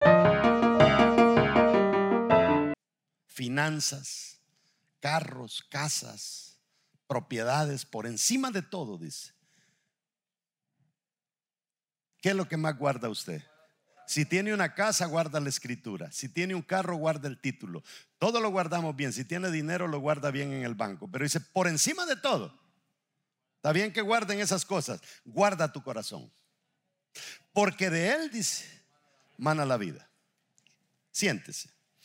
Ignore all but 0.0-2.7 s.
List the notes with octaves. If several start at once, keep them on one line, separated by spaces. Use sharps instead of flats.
D5
F3 D#5
C#2
A#3
A#3
D#5
C#2 E5
A#3
A#3
C#2
A#3 D#5
G3
G3
A#3
F2 E5
D3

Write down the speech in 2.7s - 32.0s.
finanzas, carros, casas, propiedades, por encima de todo, dice ¿Qué es lo que más guarda usted? Si tiene una casa, guarda la escritura. Si tiene un carro, guarda el título. Todo lo guardamos bien. Si tiene dinero, lo guarda bien en el banco. Pero dice, por encima de todo, está bien que guarden esas cosas. Guarda tu corazón. Porque de él, dice, mana la vida. Siéntese.